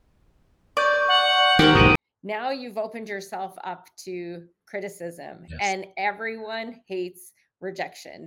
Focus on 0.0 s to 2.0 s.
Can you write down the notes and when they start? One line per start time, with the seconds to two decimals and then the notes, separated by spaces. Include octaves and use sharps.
0.77 D5 C#6 G6
1.08 F#5
1.59 D#3 G4 A#4 C5
1.75 B1 G#2 D#6 D7 D#7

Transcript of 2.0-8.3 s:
now you've opened yourself up to criticism Yes. and everyone hates rejection.